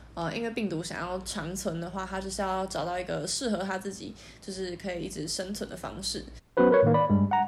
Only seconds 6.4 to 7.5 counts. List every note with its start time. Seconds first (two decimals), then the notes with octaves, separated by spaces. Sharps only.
6.57 F#3 B3 C#4 F#4 B4 C5
6.71 A#4 B4 C#5
6.83 A2 D#3 A#3
6.94 D5 B5
7.10 G2 G3 G#3
7.31 F#5 A#5